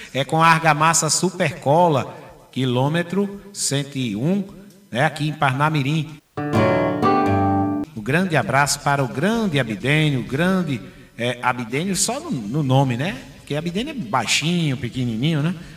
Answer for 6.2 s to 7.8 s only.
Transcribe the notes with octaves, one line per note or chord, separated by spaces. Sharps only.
D3
E2 B2 F#3 F4
A3 B3 D4 G4
G2